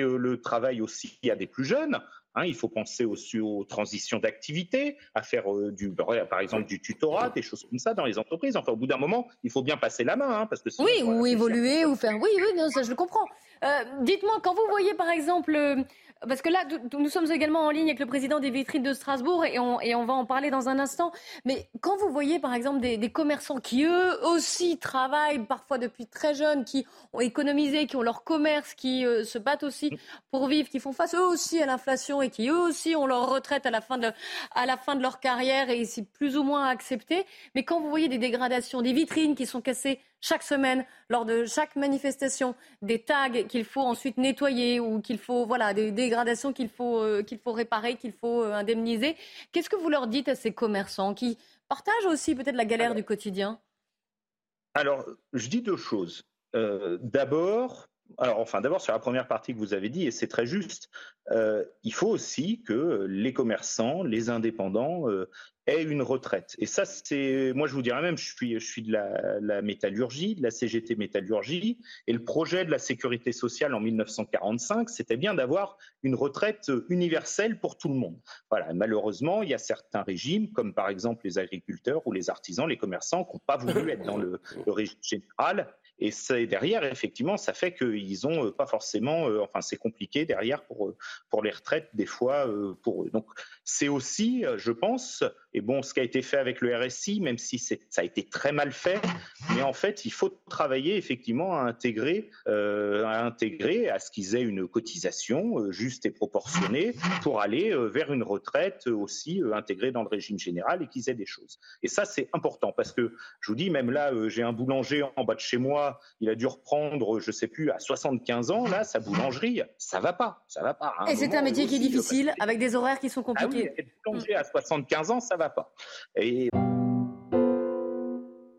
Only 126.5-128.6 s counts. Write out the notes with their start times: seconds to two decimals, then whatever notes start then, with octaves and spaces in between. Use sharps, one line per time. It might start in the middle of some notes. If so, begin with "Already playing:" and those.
126.53 B2 G3 F5 G5
127.32 B3 F4 A4 B4 C5